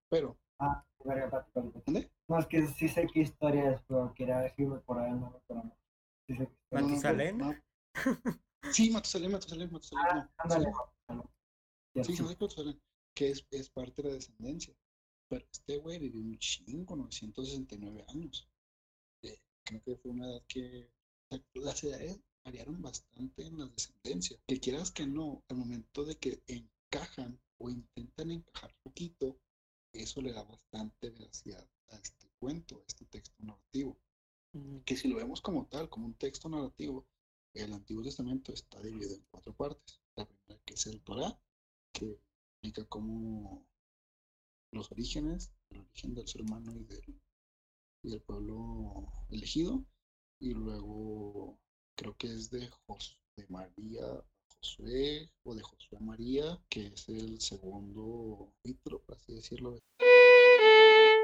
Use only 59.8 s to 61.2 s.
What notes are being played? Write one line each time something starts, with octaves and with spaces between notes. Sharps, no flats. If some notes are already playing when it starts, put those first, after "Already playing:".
B4
A4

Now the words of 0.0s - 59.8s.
Pero, ah, verga, pati, pati, pati". ¿dónde? No, es que sí sé qué historia es, pero quería decirme por ahí nombre, pero no. Sí sé qué historia. No, no, ¿Matusalén? no. Sí, Matusalén, Matusalén, Matusalén. Ah, no. ándale. Sí, sí. se me hace que Matusalén, que es, es parte de la descendencia. Pero este güey vivió un chingo, 969 años. Eh, creo que fue una edad que o sea, las edades variaron bastante en la descendencia. Que quieras que no, al momento de que encajan o intentan encajar poquito, eso le da bastante veracidad a este cuento, a este texto narrativo. Que si lo vemos como tal, como un texto narrativo, el Antiguo Testamento está dividido en cuatro partes. La primera que es el Torah, que explica cómo los orígenes, el origen del ser humano y del, y del pueblo elegido. Y luego creo que es de, María Josué o de Josué María, que es el segundo capítulo, por así decirlo, de